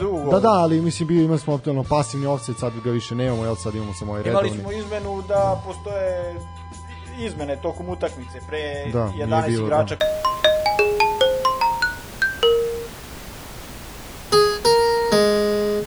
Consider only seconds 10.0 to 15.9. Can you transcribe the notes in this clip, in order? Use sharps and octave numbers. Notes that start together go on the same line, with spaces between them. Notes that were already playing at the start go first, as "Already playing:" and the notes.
D#5
C6
D#5
G#5
G#4
A5
C5
C6
A#5
F#6
G6
A#4
G#4
A#4
G#3